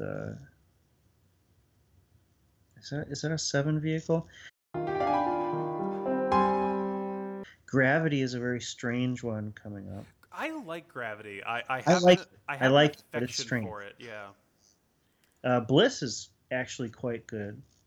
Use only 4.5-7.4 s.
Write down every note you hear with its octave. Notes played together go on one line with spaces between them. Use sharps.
D#3 F4
G4
G5
D4 D5 F5
G#5
G5 B5
F4
D#3
G3
C4
G3 G#5 C6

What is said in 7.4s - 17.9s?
Gravity is a very strange one coming up. I like Gravity. I, I have, like- an, I I like an it, but it's strange. for it. Yeah. Uh, Bliss is actually quite good.